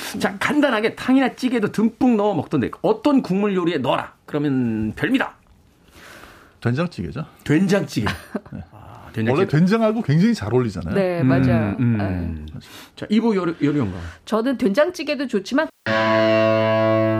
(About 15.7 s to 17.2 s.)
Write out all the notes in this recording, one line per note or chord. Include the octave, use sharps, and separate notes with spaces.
A2